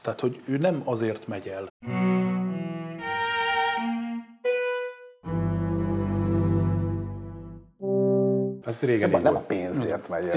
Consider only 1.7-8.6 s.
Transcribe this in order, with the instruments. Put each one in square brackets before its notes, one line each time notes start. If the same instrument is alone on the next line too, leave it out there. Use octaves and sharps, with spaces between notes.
[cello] B2 F#3
E3
A#4 G5
A#3
[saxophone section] B4
[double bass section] G1 E3
[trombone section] C3 G3